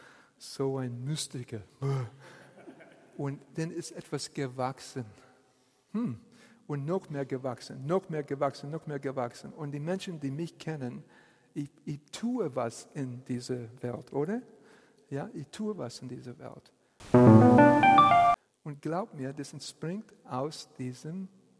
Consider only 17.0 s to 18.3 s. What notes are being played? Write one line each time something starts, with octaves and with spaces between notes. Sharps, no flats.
B2
A2
B3
D4
G5
D6
F5